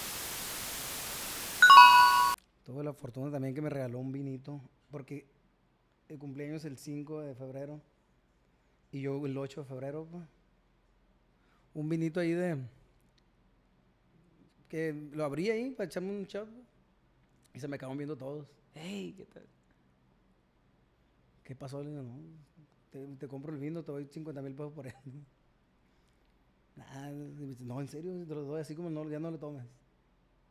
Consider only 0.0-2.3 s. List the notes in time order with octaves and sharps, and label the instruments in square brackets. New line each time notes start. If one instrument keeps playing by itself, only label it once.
[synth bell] F#6
C#6
B5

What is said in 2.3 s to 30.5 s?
Tuve la fortuna también que me regaló un vinito. Porque el cumpleaños es el 5 de febrero. Y yo el 8 de febrero. pues. Un vinito ahí de... Que lo abrí ahí para echarme un shot. pues. Y se me acaban viendo todos. ¡Ey! ¿Qué tal? ¿Qué pasó? Le digo, no. Te, te compro el vino, te doy 50 mil pesos por él. Nada, no, en serio, te lo doy así como no, ya no le tomes.